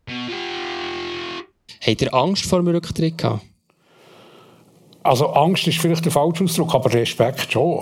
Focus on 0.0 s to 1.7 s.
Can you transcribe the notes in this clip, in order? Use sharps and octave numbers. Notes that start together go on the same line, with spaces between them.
B2
F4 G4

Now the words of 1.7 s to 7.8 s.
Habt ihr Angst vor dem Rücktritt gehabt? Also Angst ist vielleicht der falsche Ausdruck, aber Respekt schon.